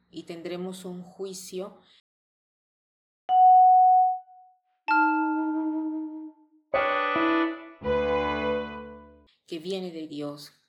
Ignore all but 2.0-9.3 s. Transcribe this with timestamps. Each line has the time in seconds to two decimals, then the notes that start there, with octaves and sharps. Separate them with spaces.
3.29 F#5
4.88 D#4 A5 F6
6.74 D4 G#4 B4 C#5 G5 C#6 F6
7.16 E4
7.81 D2 B4